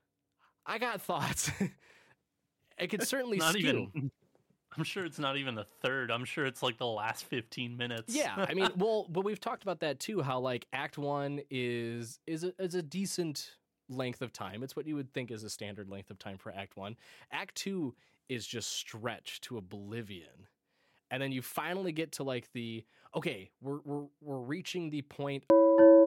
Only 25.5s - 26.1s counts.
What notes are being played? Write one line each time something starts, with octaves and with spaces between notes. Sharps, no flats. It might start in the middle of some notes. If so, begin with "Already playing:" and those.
Already playing: E4 C#5 B5
E4 C#5